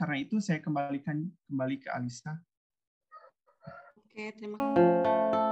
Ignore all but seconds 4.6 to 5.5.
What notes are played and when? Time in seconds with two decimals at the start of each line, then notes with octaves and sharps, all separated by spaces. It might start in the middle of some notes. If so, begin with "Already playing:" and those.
Already playing: A3 C#4
4.76 F3
5.05 A3
5.33 A4